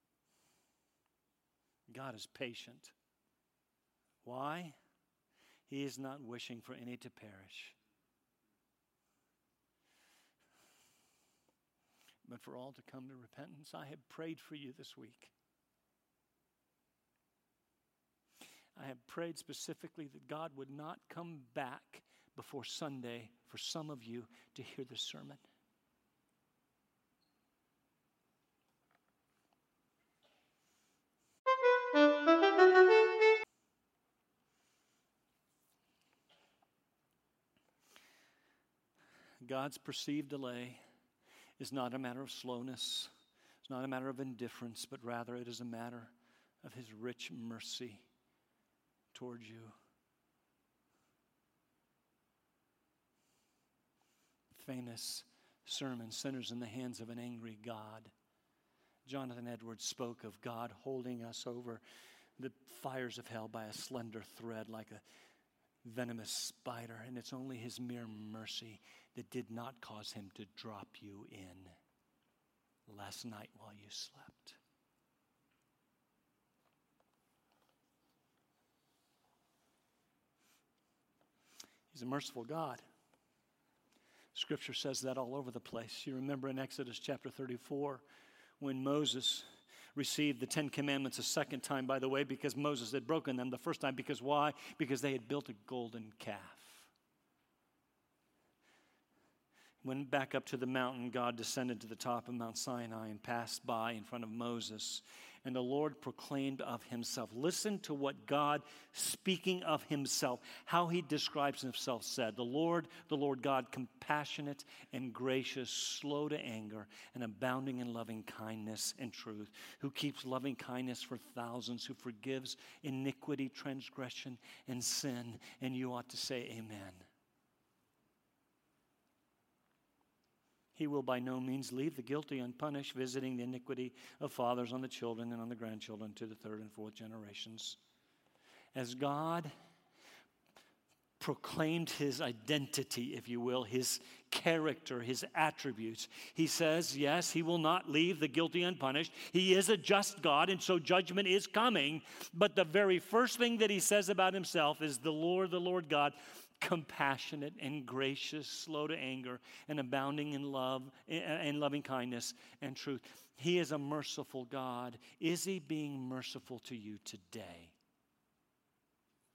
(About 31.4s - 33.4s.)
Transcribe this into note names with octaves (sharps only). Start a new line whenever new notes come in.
C5
B4
D4
E4
G4
F#4
F#4
A4
A4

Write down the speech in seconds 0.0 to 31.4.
God is patient. Why? He is not wishing for any to perish, but for all to come to repentance. I have prayed for you this week. I have prayed specifically that God would not come back before Sunday for some of you to hear the sermon.